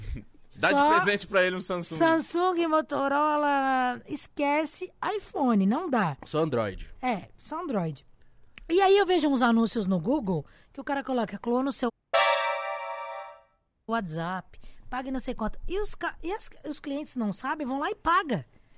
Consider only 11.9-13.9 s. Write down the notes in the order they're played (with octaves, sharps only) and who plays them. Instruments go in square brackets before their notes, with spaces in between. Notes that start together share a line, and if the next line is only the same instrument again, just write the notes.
[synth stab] C#5 D5 E5 G5 A#5 D6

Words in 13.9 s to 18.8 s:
WhatsApp, pague não sei quanto. E os, e as- os clientes não sabem, vão lá e paga.